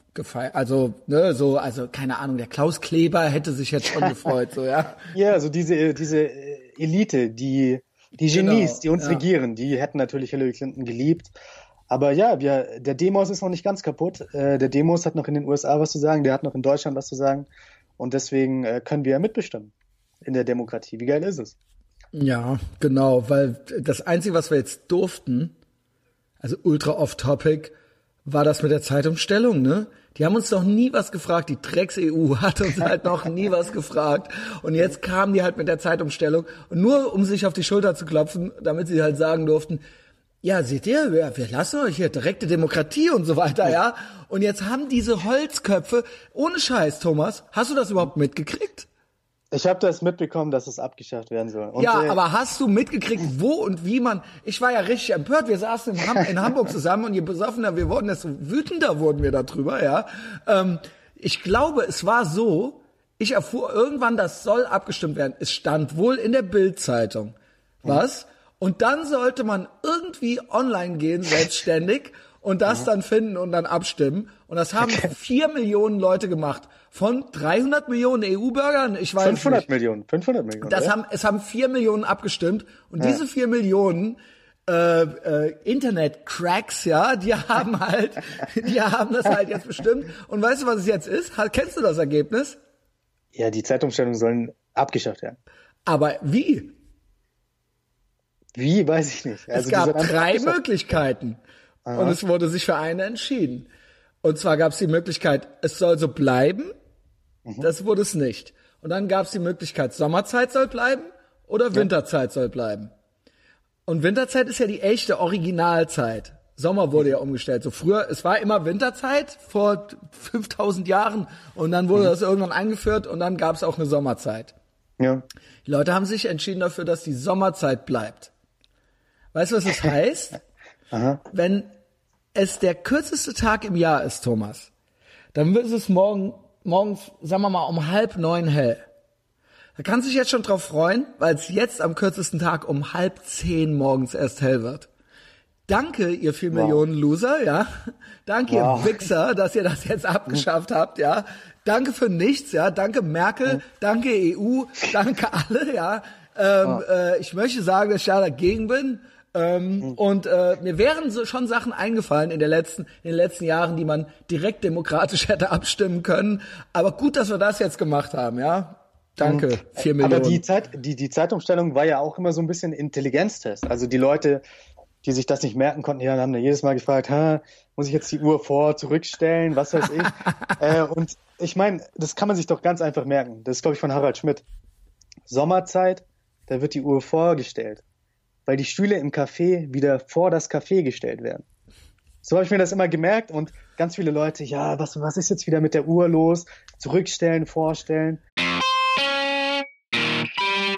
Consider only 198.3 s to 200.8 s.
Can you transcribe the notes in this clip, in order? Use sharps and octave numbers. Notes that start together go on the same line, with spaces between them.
F2
C5
C#4
A#2 D#3
G4 B5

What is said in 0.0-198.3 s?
gefeiert. Also, ne, so, also keine Ahnung, der Klaus Kleber hätte sich jetzt schon gefreut, so, ja. Ja, also diese, diese Elite, die, die Genies, genau, die uns ja. regieren, die hätten natürlich Hillary Clinton geliebt. Aber ja, wir, der Demos ist noch nicht ganz kaputt. Äh, der Demos hat noch in den USA was zu sagen, der hat noch in Deutschland was zu sagen. Und deswegen äh, können wir ja mitbestimmen in der Demokratie. Wie geil ist es? Ja, genau, weil das Einzige, was wir jetzt durften, also ultra off-topic, war das mit der Zeitumstellung, ne? Die haben uns doch nie was gefragt. Die Drecks-EU hat uns halt noch nie was gefragt. Und jetzt kamen die halt mit der Zeitumstellung. Und nur um sich auf die Schulter zu klopfen, damit sie halt sagen durften, ja, seht ihr, wir, wir lassen euch hier direkte Demokratie und so weiter, ja. Und jetzt haben diese Holzköpfe, ohne Scheiß, Thomas, hast du das überhaupt mitgekriegt? Ich habe das mitbekommen, dass es abgeschafft werden soll. Und ja, äh, aber hast du mitgekriegt, wo und wie man? Ich war ja richtig empört. Wir saßen in, Ham in Hamburg zusammen und je besoffener wir wurden, desto wütender wurden wir darüber. Ja, ähm, ich glaube, es war so. Ich erfuhr irgendwann, das soll abgestimmt werden. Es stand wohl in der Bildzeitung. Was? Und dann sollte man irgendwie online gehen, selbstständig und das ja. dann finden und dann abstimmen. Und das haben vier Millionen Leute gemacht. Von 300 Millionen EU-Bürgern, ich weiß 500 nicht. Millionen, 500 Millionen. Das haben, es haben vier Millionen abgestimmt. Und ja. diese vier Millionen äh, äh, Internet-Cracks, ja, die haben halt, die haben das halt jetzt bestimmt. Und weißt du, was es jetzt ist? Kennst du das Ergebnis? Ja, die Zeitumstellungen sollen abgeschafft werden. Aber wie? Wie, weiß ich nicht. Also es gab drei Möglichkeiten. Aha. Und es wurde sich für eine entschieden. Und zwar gab es die Möglichkeit, es soll so bleiben. Mhm. Das wurde es nicht. Und dann gab es die Möglichkeit, Sommerzeit soll bleiben oder Winterzeit ja. soll bleiben. Und Winterzeit ist ja die echte Originalzeit. Sommer wurde ja umgestellt. So früher, es war immer Winterzeit vor 5000 Jahren und dann wurde mhm. das irgendwann eingeführt und dann gab es auch eine Sommerzeit. Ja. Die Leute haben sich entschieden dafür, dass die Sommerzeit bleibt. Weißt du, was das heißt? Wenn es der kürzeste Tag im Jahr ist, Thomas, dann wird es morgen, morgens, sagen wir mal, um halb neun hell. Da kannst du dich jetzt schon drauf freuen, weil es jetzt am kürzesten Tag um halb zehn morgens erst hell wird. Danke, ihr vier wow. Millionen Loser, ja. Danke, wow. ihr Wichser, dass ihr das jetzt abgeschafft habt, ja. Danke für nichts, ja. Danke Merkel, danke EU, danke alle, ja. Ähm, wow. äh, ich möchte sagen, dass ich da dagegen bin. Ähm, mhm. Und äh, mir wären so schon Sachen eingefallen in, der letzten, in den letzten Jahren, die man direkt demokratisch hätte abstimmen können. Aber gut, dass wir das jetzt gemacht haben, ja. Danke, mhm. vier Millionen. Aber die, Zeit, die, die Zeitumstellung war ja auch immer so ein bisschen Intelligenztest. Also die Leute, die sich das nicht merken konnten, ja, haben da jedes Mal gefragt, ha, muss ich jetzt die Uhr vor, zurückstellen, was weiß ich. äh, und ich meine, das kann man sich doch ganz einfach merken. Das ist, glaube ich, von Harald Schmidt. Sommerzeit, da wird die Uhr vorgestellt weil die Stühle im Café wieder vor das Café gestellt werden. So habe ich mir das immer gemerkt und ganz viele Leute, ja, was, was ist jetzt wieder mit der Uhr los? Zurückstellen, vorstellen.